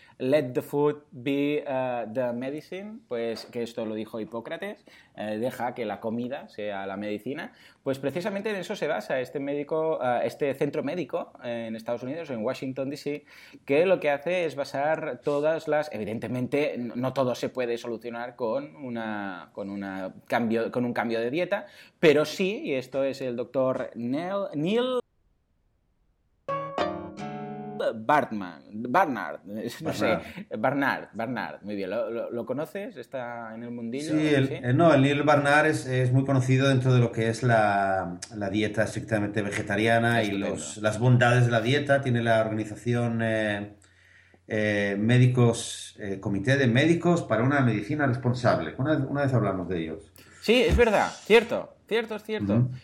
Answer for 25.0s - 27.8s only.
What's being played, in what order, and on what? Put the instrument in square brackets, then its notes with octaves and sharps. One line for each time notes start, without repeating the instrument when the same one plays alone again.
[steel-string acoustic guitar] A#2 D#3 B4 [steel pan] C#5
[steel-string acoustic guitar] E2 G2 F3 [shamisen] D#4 F4 D5
[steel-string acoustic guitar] D3 G#3 A3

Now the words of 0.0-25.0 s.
let the food be uh, the medicine, pues que esto lo dijo Hipócrates, eh, deja que la comida sea la medicina, pues precisamente en eso se basa este médico, uh, este centro médico en Estados Unidos, en Washington DC, que lo que hace es basar todas las, evidentemente, no todo se puede solucionar con una, con una cambio, con un cambio de dieta, pero sí, y esto es el doctor Neil, Neil